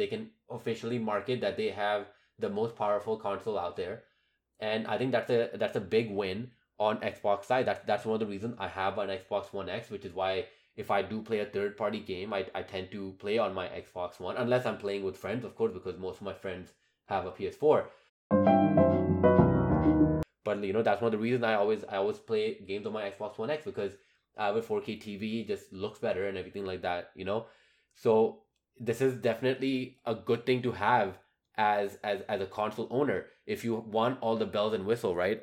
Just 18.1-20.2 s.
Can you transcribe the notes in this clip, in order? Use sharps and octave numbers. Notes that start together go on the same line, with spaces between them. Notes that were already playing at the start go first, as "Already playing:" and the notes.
G2 C5
G2 E5 G5
D#3
F#2 C5 E5
F#3
F#2
F#3 B4 D#5
C2
F#3
D#2
D#3
D#3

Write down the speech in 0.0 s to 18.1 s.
They can officially market that they have the most powerful console out there. And I think that's a that's a big win on Xbox side. That's that's one of the reasons I have an Xbox One X, which is why if I do play a third party game, I, I tend to play on my Xbox One, unless I'm playing with friends, of course, because most of my friends have a PS4.